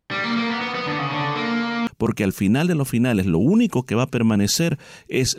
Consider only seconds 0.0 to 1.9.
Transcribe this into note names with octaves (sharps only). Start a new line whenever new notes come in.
G3
A#3
A#3
B3
B3
B3
D3
C#3
D3
A#3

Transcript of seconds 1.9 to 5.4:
porque al final de los finales lo único que va a permanecer es